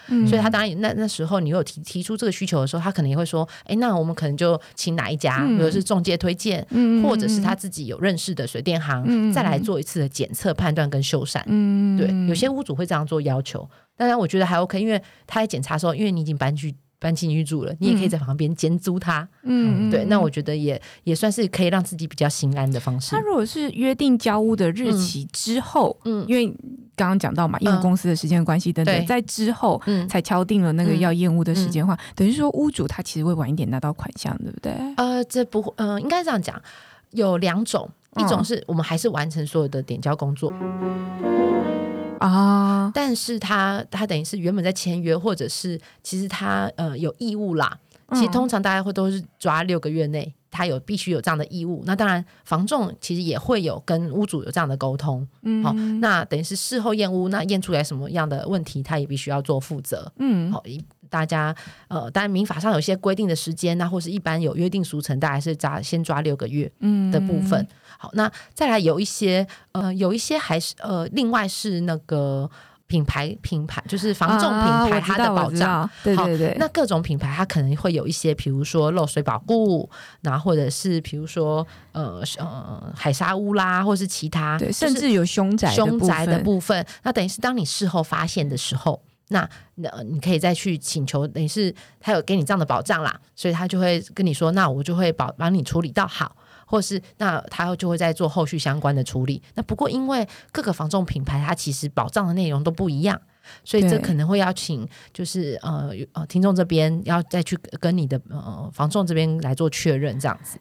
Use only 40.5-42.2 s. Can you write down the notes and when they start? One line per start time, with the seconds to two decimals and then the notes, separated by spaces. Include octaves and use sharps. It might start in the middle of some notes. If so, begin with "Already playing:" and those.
Already playing: F#3
40.61 F#3
40.81 F#3 F#4
41.23 A#3 D4 F4
41.37 G#3 B3
41.50 F#3 A#3
41.64 D#4